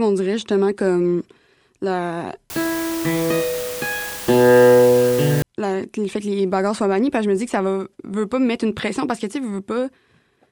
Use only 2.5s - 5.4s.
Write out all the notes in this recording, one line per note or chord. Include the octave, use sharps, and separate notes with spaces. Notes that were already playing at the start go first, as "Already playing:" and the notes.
E4
E3
D#5
G#5
B2
D3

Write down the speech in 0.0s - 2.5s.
On dirait justement comme la,